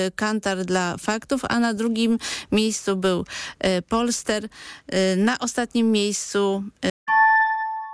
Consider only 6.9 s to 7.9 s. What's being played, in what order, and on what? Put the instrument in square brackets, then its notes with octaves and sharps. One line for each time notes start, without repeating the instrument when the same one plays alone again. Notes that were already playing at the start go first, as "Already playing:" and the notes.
[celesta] A5 C#6 [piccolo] A6